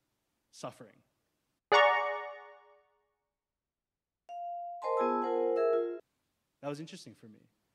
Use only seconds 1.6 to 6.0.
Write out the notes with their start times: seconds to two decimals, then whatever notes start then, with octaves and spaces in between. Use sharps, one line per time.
1.72 G#4 D5 F#5 A#5 C#6
4.29 F5
4.82 A#4 C5 D#5 G#5 A5 C6
4.97 B3 F4 G#4 G#5 A5 E6
5.22 F4 A#4 C5 F#5 G#5
5.56 G#4 A#4 E5 E6
5.73 F4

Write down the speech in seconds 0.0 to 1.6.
suffering.